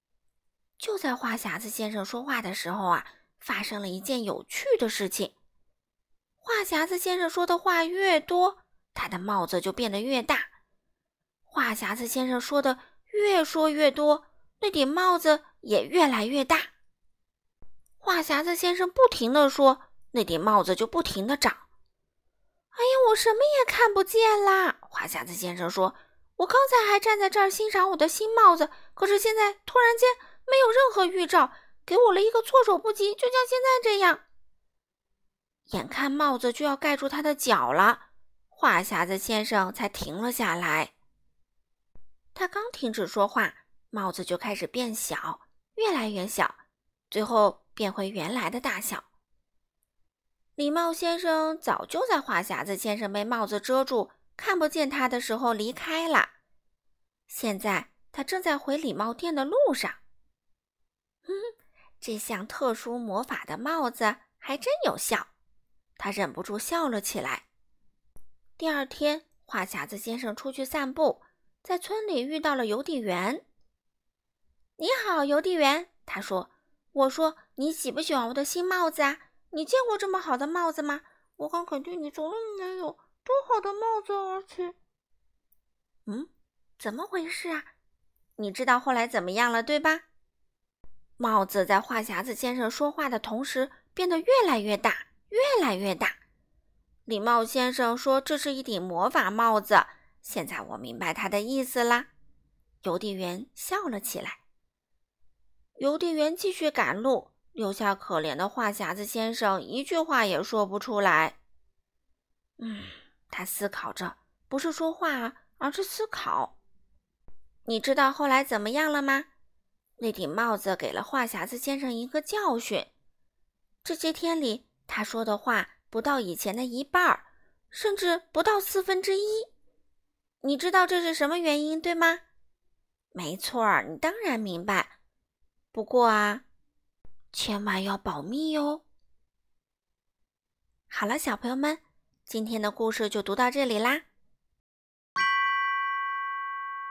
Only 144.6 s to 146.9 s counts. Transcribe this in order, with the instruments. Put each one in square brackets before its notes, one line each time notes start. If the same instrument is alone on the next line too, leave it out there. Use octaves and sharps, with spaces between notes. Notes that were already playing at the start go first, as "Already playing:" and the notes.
[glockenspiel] C#6 G6 B6 D7 F#7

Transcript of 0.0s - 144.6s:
就在话匣子先生说话的时候啊。”发生了一件有趣的事情。话匣子先生说的话越多，他的帽子就变得越大。话匣子先生说的越说越多，那顶帽子也越来越大。话匣子先生不停地说，那顶帽子就不停地长。哎呀，我什么也看不见啦！话匣子先生说：“我刚才还站在这儿欣赏我的新帽子，可是现在突然间没有任何预兆。”给我了一个措手不及，就像现在这样。眼看帽子就要盖住他的脚了，话匣子先生才停了下来。他刚停止说话，帽子就开始变小，越来越小，最后变回原来的大小。礼帽先生早就在话匣子先生被帽子遮住，看不见他的时候离开了。现在他正在回礼帽店的路上。这项特殊魔法的帽子还真有效，他忍不住笑了起来。第二天，话匣子先生出去散步，在村里遇到了邮递员。“你好，邮递员。”他说。“我说，你喜不喜欢我的新帽子啊？你见过这么好的帽子吗？我敢肯定，你从来没有多好的帽子，而且……嗯，怎么回事啊？你知道后来怎么样了，对吧？”帽子在话匣子先生说话的同时变得越来越大，越来越大。礼帽先生说：“这是一顶魔法帽子。”现在我明白他的意思啦。邮递员笑了起来。邮递员继续赶路，留下可怜的话匣子先生一句话也说不出来。嗯，他思考着，不是说话，而是思考。你知道后来怎么样了吗？那顶帽子给了话匣子先生一个教训。这些天里，他说的话不到以前的一半，甚至不到四分之一。你知道这是什么原因，对吗？没错儿，你当然明白。不过啊，千万要保密哟。好了，小朋友们，今天的故事就读到这里啦。